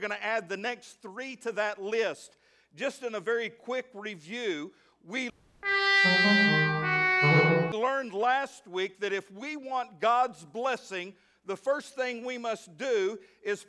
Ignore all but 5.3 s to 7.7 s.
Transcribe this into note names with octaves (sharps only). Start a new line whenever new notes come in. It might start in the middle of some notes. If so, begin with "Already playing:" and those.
G4
F#3
G#3
D#3
F#4
D3
E3
D#3
E3